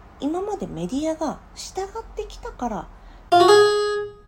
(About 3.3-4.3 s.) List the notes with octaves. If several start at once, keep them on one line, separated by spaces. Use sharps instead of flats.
F4
F#4
G#4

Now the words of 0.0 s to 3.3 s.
今までメディアが従ってきたから